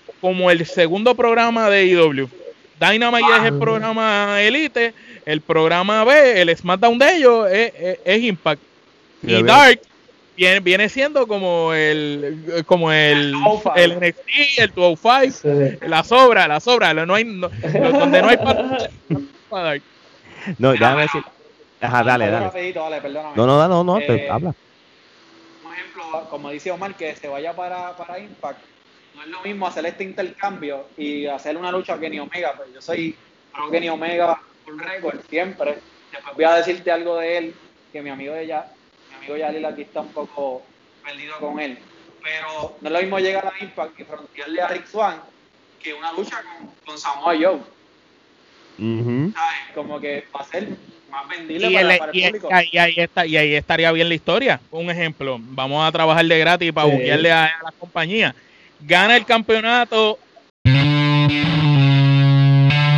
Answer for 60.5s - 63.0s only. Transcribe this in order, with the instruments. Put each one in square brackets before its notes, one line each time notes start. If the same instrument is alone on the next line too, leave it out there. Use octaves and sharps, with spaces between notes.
[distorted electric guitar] C3
C#3
D3
D3
E3
D#3
D3
C#3
D3